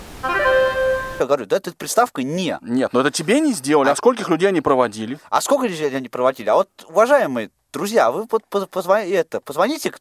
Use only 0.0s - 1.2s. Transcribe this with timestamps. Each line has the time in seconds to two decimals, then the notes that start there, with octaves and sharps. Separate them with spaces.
0.24 C4
0.29 F4
0.34 G4
0.39 D5
0.44 C5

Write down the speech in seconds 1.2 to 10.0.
я говорю, да, это приставка «не». Нет, но это тебе не сделали, а скольких людей они проводили? А сколько людей они проводили? А вот, уважаемые друзья, вы это, позвоните